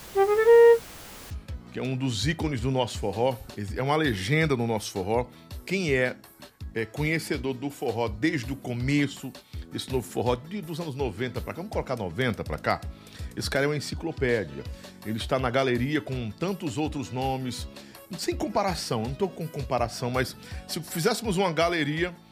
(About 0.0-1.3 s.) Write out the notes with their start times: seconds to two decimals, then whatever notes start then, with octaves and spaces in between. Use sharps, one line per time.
0.15 G4
0.26 G#4
0.36 A4
0.45 A#4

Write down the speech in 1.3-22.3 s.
que é um dos ícones do nosso forró, é uma legenda no nosso forró. Quem é, é conhecedor do forró desde o começo, desse novo forró de, dos anos 90 para cá, vamos colocar 90 para cá. Esse cara é uma enciclopédia. Ele está na galeria com tantos outros nomes, sem comparação, não estou com comparação, mas se fizéssemos uma galeria